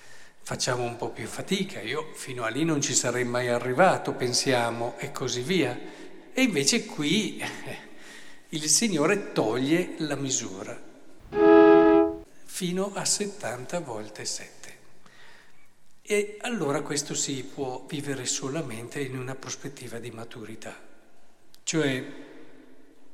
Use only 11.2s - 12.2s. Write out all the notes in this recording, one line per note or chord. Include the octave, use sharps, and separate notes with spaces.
E4 G#4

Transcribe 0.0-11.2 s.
facciamo un po' più fatica. Io fino a lì non ci sarei mai arrivato, pensiamo, e così via. E invece qui eh, il Signore toglie la misura